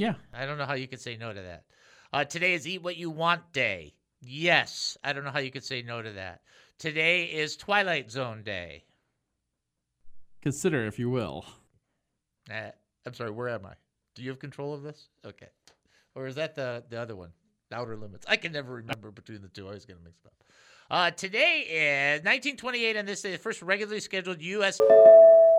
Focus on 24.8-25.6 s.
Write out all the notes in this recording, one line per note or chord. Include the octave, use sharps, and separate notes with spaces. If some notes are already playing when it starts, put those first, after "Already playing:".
Already playing: A4 C#5
E5
E5